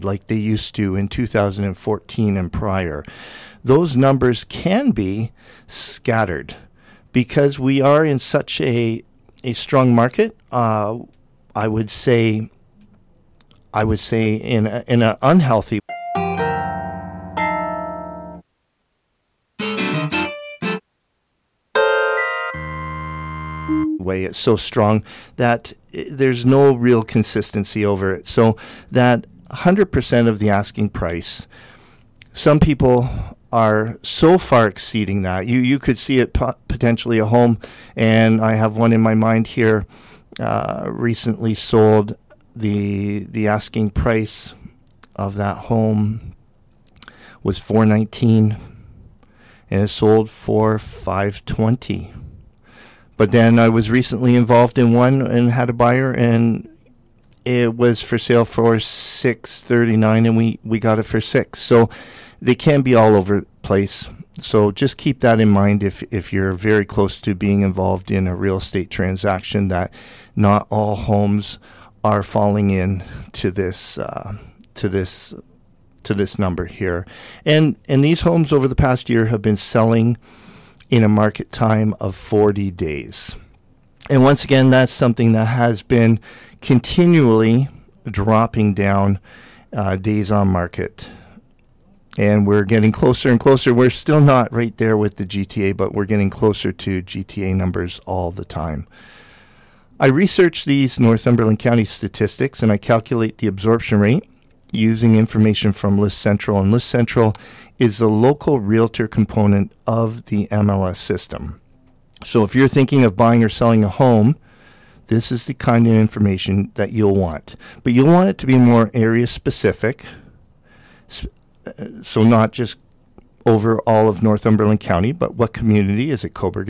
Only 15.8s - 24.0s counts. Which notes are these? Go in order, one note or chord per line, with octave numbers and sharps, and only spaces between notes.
F5
F#2 F3 G4 D#7
D2 A#4 E5 G5 E6
F3 D#4 E5 A5 C7
G#3 A4 C#5
F#3 G3 A3 C4 D4
D3 D#3 D#5
F2 G3 D#4 F4 D5 A5
D5
F3 G3 A3 A4
A4 A#4 C5 C#5 D#5 F5 A5
B6
D#2 C6
D#4